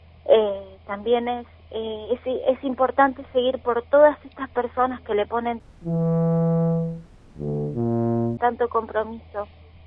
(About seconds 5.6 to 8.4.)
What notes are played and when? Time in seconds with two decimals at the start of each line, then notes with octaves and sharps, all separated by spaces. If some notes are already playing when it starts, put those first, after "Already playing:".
5.84 E3
7.37 D2
7.75 A#2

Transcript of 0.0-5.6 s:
eh, también es, eh, es, es importante seguir por todas estas personas que le ponen